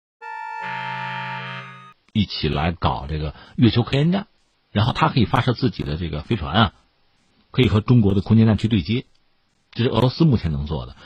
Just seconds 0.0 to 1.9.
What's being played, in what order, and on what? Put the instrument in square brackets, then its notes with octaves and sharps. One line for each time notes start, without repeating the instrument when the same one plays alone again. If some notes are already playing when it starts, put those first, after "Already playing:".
[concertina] A#4 A5
[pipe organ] C3 F#3
[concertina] D#6